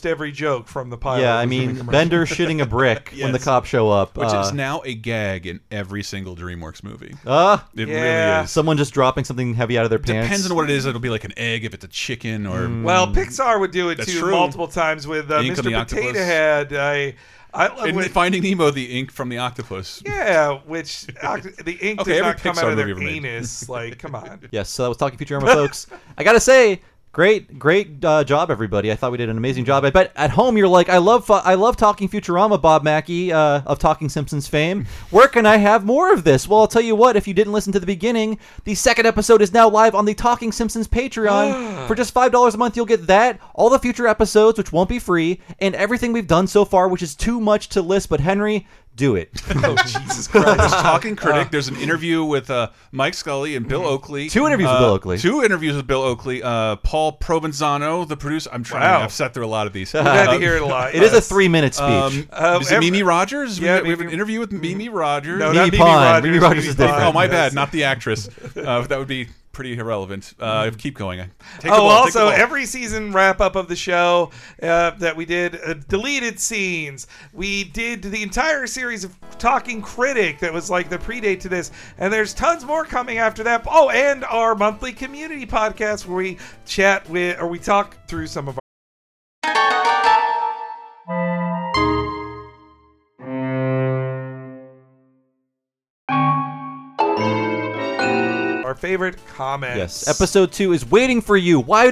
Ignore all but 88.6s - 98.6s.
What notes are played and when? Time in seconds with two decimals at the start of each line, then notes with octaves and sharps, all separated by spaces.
89.43 D#4 G#5
89.55 A4 C#5 G5 G#5
89.70 D#5 F#5
89.85 A#4 D5 G5
90.04 A#4 E5 A5
91.07 F3 E5 A5 B5
91.52 A#5
91.74 D2 A#2 D#4 G#4 C6
93.21 C3
96.09 D3 C4 G5 G#5 C#6
96.99 C4 E4 G#4 D5 A5
97.17 A2 F3 D#4 C5 B5 C#7
97.74 C#4 E4 G4 E5 A#5
97.99 F#2 A#2 C4 F#6 D#7 E7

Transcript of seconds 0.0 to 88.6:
every joke from the pilot. yeah, I was in the mean, commercial. Bender shitting a brick when the Yes. cops show up. Which uh, is now a gag in every single DreamWorks movie. uh, It Yeah. really is. someone just dropping something heavy out of their pants. Depends on what it is. It'll be like an egg if it's a chicken or. Mm. Well, Pixar would do it That's too true. multiple times with uh, Mr. Potato Octopus. Head. I, I love In when- Finding Nemo, the ink from the octopus. yeah, which oct- the ink Okay, does not come Pixar out of their movie made. anus. Like, come on. Yes, so that was Talking Futurama, folks. I gotta say, great, great uh, job, everybody. I thought we did an amazing job. I bet at home you're like, I love, I love Talking Futurama, Bob Mackey uh, of Talking Simpsons fame. Where can I have more of this? Well, I'll tell you what. If you didn't listen to the beginning, the second episode is now live on the Talking Simpsons Patreon. For just five dollars a month, you'll get that, all the future episodes, which won't be free, and everything we've done so far, which is too much to list. But Henry, do it. Oh, Jesus Christ. Talking critic. There's an interview with uh, Mike Scully and Bill Oakley. Mm-hmm. Two interviews with Uh, Bill Oakley. Two interviews with Bill Oakley. Uh, Paul Provenzano, the producer. I'm trying. Wow. I've sat through a lot of these. We've had to Uh, hear it a lot. It is a three-minute speech. Um, Um, is it every- Mimi Rogers? Yeah, we, we have an interview with Mimi Rogers. No, Mimi not Mimi Pond. Rogers. Mimi Rogers is Pond. different. Oh, my Yes. bad. Not the actress. Uh, that would be pretty irrelevant. Uh, keep going. Take oh, ball, also, every season wrap up of the show uh, that we did uh, deleted scenes. We did the entire series of Talking Critic that was like the predate to this, and there's tons more coming after that. Oh, and our monthly community podcast where we chat with or we talk through some of